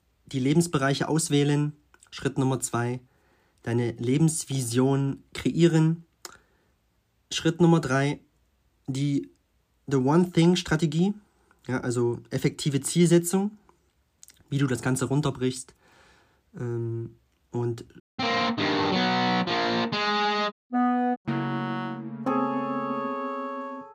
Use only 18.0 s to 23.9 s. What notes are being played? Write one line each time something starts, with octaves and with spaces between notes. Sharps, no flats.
A#3 C4
G2 D#3
F#3 B3
F3 A#3
G#3
B3
C#3 F#3 A3 A#3 E4
B3 C4 G#4 A4 C#5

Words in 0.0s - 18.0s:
die Lebensbereiche auswählen. Schritt Nummer zwei, deine Lebensvision kreieren. Schritt Nummer drei, die The One Thing Strategie, ja, also effektive Zielsetzung, wie du das Ganze runterbrichst. Ähm, und